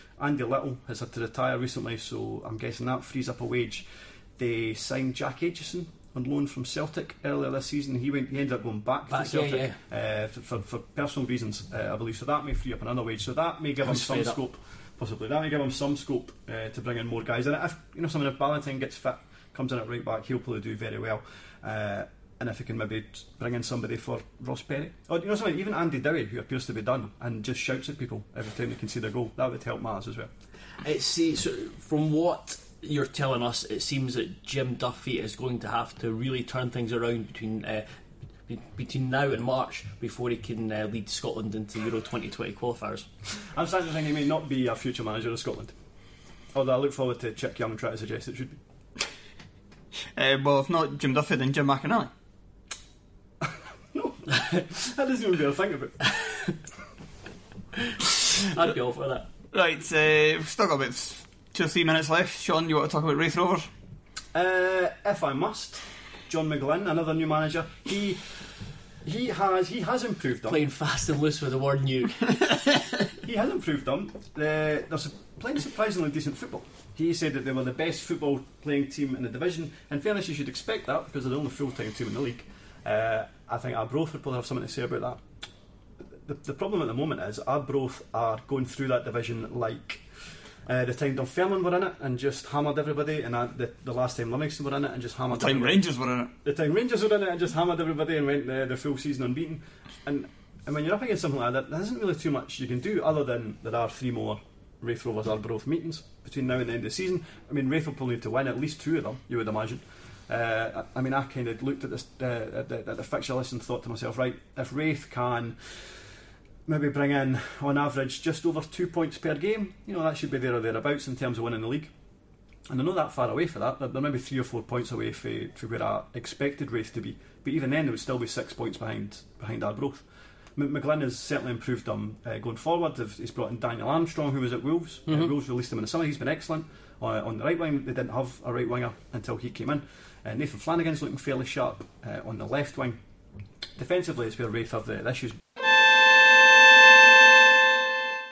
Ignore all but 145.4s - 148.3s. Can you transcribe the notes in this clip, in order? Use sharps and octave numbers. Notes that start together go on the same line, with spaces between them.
C5 A5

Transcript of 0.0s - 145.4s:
Andy Little has had to retire recently, so I'm guessing that frees up a wage. They signed Jack Aitchison on loan from Celtic earlier this season. He went he ended up going back, Back, to Celtic yeah, Uh, for, for, for personal reasons, uh, I believe. So that may free up another wage. So that may give him some fair up. scope. Possibly that may give him some scope uh, to bring in more guys. And if you know someone if Ballantyne gets fit, comes in at right back, he'll probably do very well. Uh, and if he can maybe bring in somebody for Ross Perry, or you know something, even Andy Dowie, who appears to be done and just shouts at people every time they can see their goal, that would help matters as well. It see, so from what you're telling us, it seems that Jim Duffy is going to have to really turn things around between uh, between now and March before he can uh, lead Scotland into Euro 2020 qualifiers. I'm starting to think he may not be a future manager of Scotland. Although I look forward to Chick Young trying to suggest it should be. Uh, well, if not Jim Duffy, then Jim McInally. No, that doesn't even be a thing about. I'd be all for that. Right, uh, we've still got about two or three minutes left. Shaughan, you want to talk about Raith Rovers? Uh, if I must, John McGlynn, another new manager, he he has he has improved. them. Playing fast and loose with the word new. he has improved them. Uh, they're playing surprisingly decent football. He said that they were the best football playing team in the division. In fairness, you should expect that because they're the only full time team in the league. Uh, I think Arbroath would probably have something to say about that. The, the problem at the moment is Arbroath are going through that division like uh, the time Dunfermline were in it and just hammered everybody, and uh, the, the last time Livingston were in it and just hammered. The time everybody. Rangers were in it. The time Rangers were in it and just hammered everybody and went uh, the full season unbeaten. And, and when you're up against something like that, there isn't really too much you can do other than there are three more Raith Rovers Arbroath meetings between now and the end of the season. I mean, Raith will probably need to win at least two of them, you would imagine. Uh, I I mean, I kind of looked at this uh, at, the, at the fixture list and thought to myself, right, if Raith can maybe bring in on average just over two points per game, you know, that should be there or thereabouts in terms of winning the league. And they're not that far away for that. They're, maybe three or four points away for, for where I expected Raith to be. But even then, they would still be six points behind behind Arbroath. McGlynn has certainly improved them uh, going forward. He's brought in Daniel Armstrong, who was at Wolves. Uh, Wolves released him in the summer. He's been excellent. Uh, on the right wing, they didn't have a right winger until he came in. Uh, Nathan Flanagan's looking fairly sharp uh, on the left wing. Defensively, it's where Raith have the, the issues.